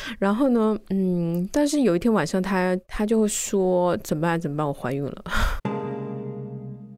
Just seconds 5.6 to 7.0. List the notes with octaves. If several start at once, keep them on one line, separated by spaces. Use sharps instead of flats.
C2 C#3 G#3 A#3 A5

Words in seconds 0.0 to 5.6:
然后呢，嗯，但是有一天晚上，她她就会说怎么办？怎么办？我怀孕了。